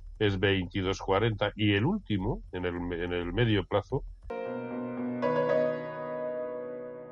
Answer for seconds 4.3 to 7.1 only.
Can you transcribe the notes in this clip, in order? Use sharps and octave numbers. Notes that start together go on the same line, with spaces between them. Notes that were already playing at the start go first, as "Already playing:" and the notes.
Already playing: F#3 A#3 A#4 C5
B2
B2
B2
D#3 B4 C#5
B4 C#5
B3 C#5 D#5